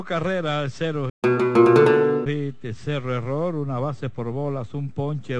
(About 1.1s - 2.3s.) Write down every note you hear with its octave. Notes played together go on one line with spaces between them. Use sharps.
B2
B2
A#2
B2
D3
D3